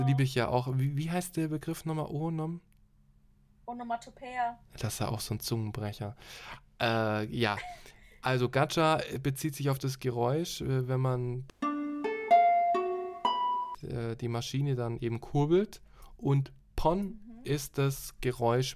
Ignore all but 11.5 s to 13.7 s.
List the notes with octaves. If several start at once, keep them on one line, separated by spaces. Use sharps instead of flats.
D4
A4
F5
F#4
B5